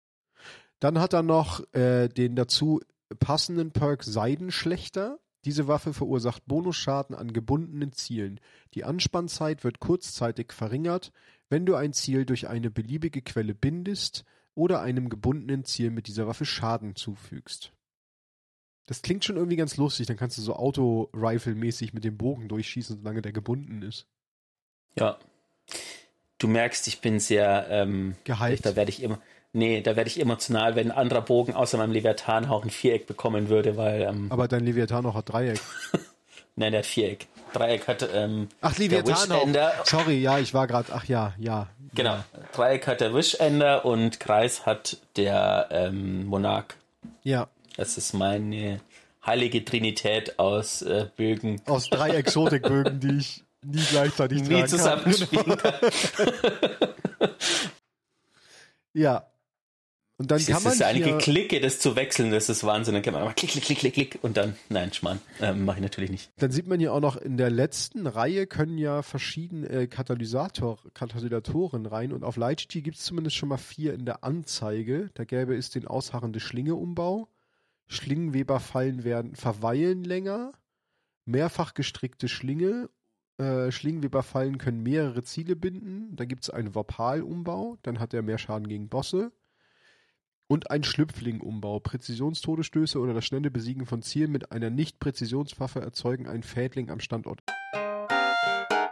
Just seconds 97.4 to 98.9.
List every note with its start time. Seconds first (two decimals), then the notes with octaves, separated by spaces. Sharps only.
97.48 G5
97.73 G#3 D#5
98.10 B3 C#4 G4 F5 A#5
98.43 G3 A#3
98.70 A3 D#4 G#4 A#4 F#5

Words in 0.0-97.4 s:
Dann hat er noch äh, den dazu passenden Perk Seidenschlechter. Diese Waffe verursacht Bonusschaden an gebundenen Zielen. Die Anspannzeit wird kurzzeitig verringert, wenn du ein Ziel durch eine beliebige Quelle bindest oder einem gebundenen Ziel mit dieser Waffe Schaden zufügst. Das klingt schon irgendwie ganz lustig. Dann kannst du so Auto-Rifle-mäßig mit dem Bogen durchschießen, solange der gebunden ist. Ja. Du merkst, ich bin sehr, ähm, Gehypt. da werde ich immer, nee, da werde ich emotional, wenn ein anderer Bogen außer meinem Leviathan auch ein Viereck bekommen würde, weil, ähm, Aber dein Leviathan auch hat Dreieck. nein, der hat Viereck. Dreieck hat, ähm, Ach, der Leviathan auch. Sorry, ja, ich war gerade. Ach ja, ja. genau. Dreieck hat der Wishender und Kreis hat der, ähm, Monarch. Ja, Das ist meine heilige Trinität aus äh, Bögen, aus drei Exotikbögen, die ich nie gleichzeitig nie tragen kann. zusammenspielen kann. Ja. Und dann Das kann ist man das einige hier, Klicke, das zu wechseln, das ist Wahnsinn. Dann kann man mal klick, klick, klick, klick, klick und dann, nein, Schmarrn, ähm, mache ich natürlich nicht. dann sieht man hier auch noch in der letzten Reihe können ja verschiedene äh, Katalysator, Katalysatoren rein und auf Lightspeed gibt es zumindest schon mal vier in der Anzeige. Da gäbe es den ausharrende Schlinge-Umbau. Schlingenweberfallen werden verweilen länger. Mehrfach gestrickte Schlinge. Äh, Schlingenweberfallen können mehrere Ziele binden. Da gibt es einen Vopal-Umbau. Dann hat er mehr Schaden gegen Bosse. Und ein Schlüpfling-Umbau. Präzisionstodesstöße oder das schnelle Besiegen von Zielen mit einer Nicht-Präzisionswaffe erzeugen einen Fädling am Standort